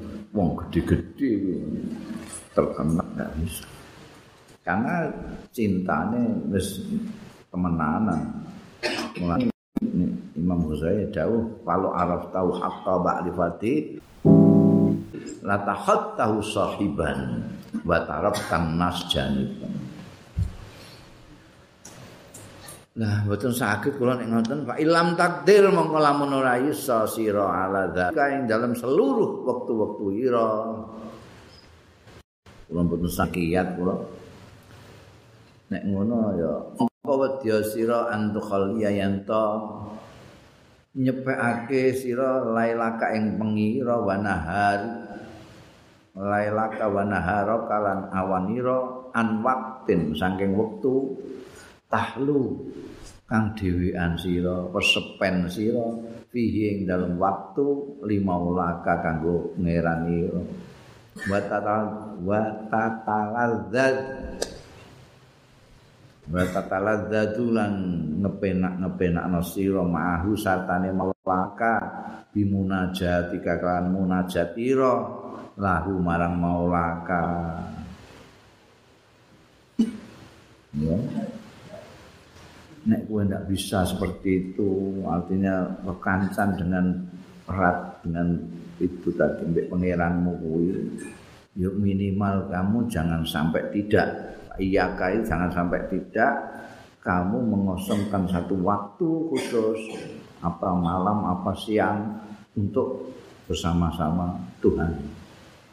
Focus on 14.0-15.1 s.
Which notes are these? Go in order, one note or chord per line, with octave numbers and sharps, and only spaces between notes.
G#2 E3 G3 C#4 E4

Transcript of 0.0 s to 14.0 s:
wong gede-gede terkenal nggak bisa. Karena cintanya wes temenanan. Mulai Ghazali dawuh kalau araf tahu hakka ba'rifati